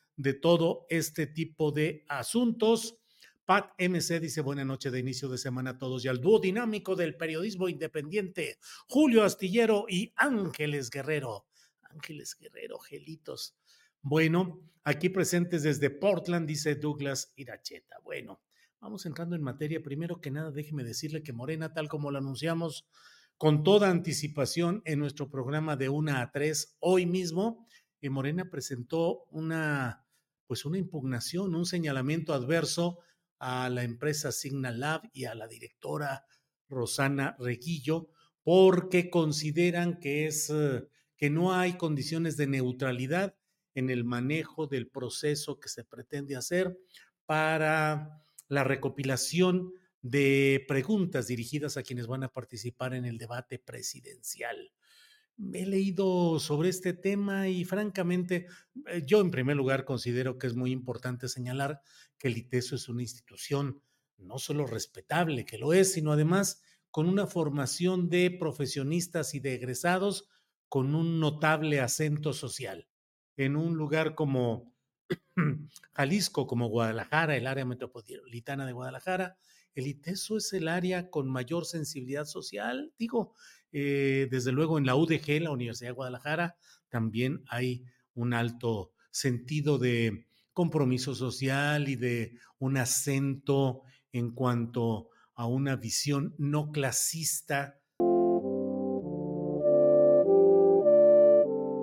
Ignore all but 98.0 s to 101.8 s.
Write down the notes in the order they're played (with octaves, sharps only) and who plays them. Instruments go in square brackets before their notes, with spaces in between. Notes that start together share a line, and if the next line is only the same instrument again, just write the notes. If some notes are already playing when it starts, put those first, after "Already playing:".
Already playing: [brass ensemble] F2 F3 A3 C4 F4
G2 G3 C4
D2 D3 F3
D3 A3 C4 F4 D5
G2 F3 D4 G4
D3 A3 F4 D5
D3 G3 C4 A4